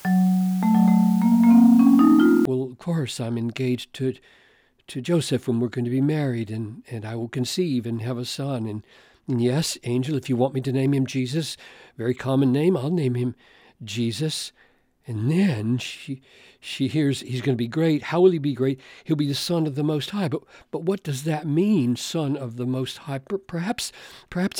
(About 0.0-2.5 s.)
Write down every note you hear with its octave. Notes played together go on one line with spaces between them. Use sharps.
F#3
A3
F#3
A3
A#3
A#3
C4
C#4
D#4
F4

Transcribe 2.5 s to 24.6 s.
well, of course, I'm engaged to to Joseph when we're going to be married, and, and I will conceive and have a son. And, and yes, angel, if you want me to name him Jesus, very common name, I'll name him Jesus. And then she she hears he's going to be great. How will he be great? He'll be the son of the Most High. But but what does that mean, son of the Most High? Perhaps perhaps